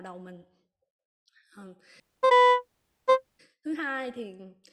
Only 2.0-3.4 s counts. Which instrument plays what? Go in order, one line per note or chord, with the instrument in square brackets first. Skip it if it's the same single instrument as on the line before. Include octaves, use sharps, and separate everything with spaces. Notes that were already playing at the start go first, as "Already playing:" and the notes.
[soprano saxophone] C5
B4
C5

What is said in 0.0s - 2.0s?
đầu mình. Ừ.